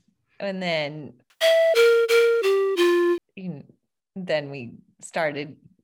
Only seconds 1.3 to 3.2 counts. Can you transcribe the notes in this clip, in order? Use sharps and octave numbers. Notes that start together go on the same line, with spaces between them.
E5
A#4
A#4
G4
F4